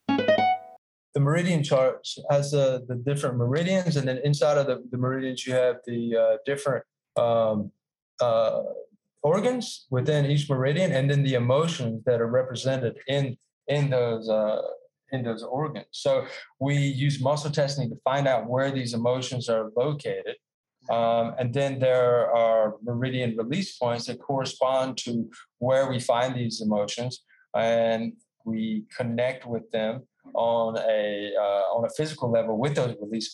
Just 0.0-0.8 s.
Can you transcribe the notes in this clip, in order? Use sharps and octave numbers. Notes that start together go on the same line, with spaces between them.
C#4
B4
D#5
F#5